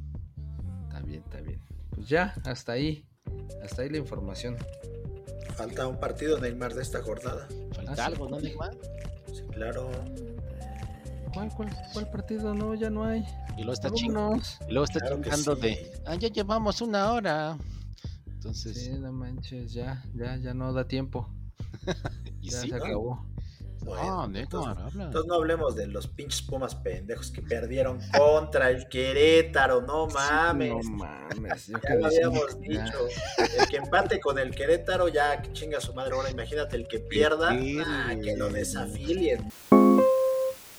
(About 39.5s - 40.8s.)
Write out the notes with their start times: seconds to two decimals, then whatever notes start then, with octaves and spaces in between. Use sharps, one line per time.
39.72 G#3 C4 F4 C#6
39.98 C5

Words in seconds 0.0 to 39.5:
Está bien, está bien. Pues ya, hasta ahí. Hasta ahí la información. Falta un partido Neymar de esta jornada. Falta Ah, sí. algo, ¿no, Neymar? Sí, claro. ¿Cuál, cuál, cuál partido? No, ya no hay. Y luego está chingando, y luego está Claro chingando sí. de, ah, ya llevamos una hora. Entonces, Sí, no manches, ya, ya, ya no da tiempo. y Ya sí, se ¿no? acabó. Bueno, ah, entonces, no hablemos de los pinches Pumas pendejos que perdieron contra el Querétaro, no mames. No mames. Yo Ya lo habíamos dicho. El que empate con el Querétaro, ya que chinga su madre. Ahora imagínate el que pierda, ah, que lo desafilien,